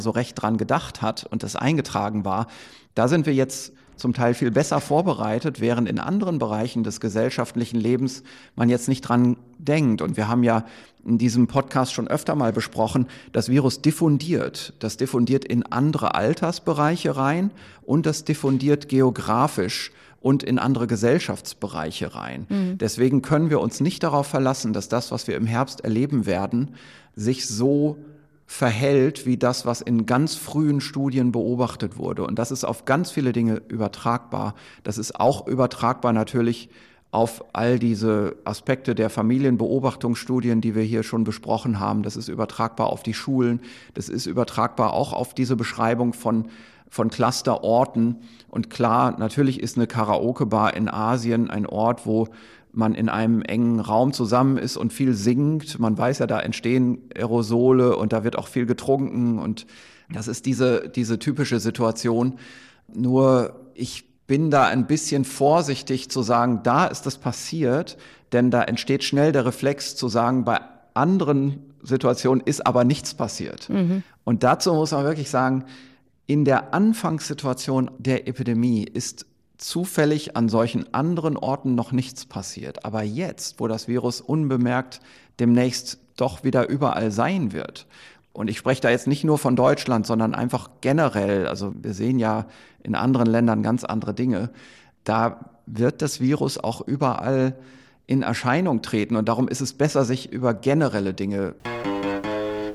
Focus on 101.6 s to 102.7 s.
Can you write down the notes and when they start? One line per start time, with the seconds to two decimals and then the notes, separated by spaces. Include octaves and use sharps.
101.65 A#2
101.84 G2
102.03 G2
102.24 G#2